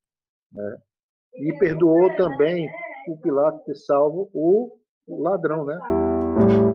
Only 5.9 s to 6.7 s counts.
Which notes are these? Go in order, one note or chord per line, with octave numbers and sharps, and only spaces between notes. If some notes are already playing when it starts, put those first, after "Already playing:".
Already playing: E2 G3 E4
A2 G3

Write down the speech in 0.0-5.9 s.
né? E perdoou também o Pilatos ter salvo o, ladrão, né?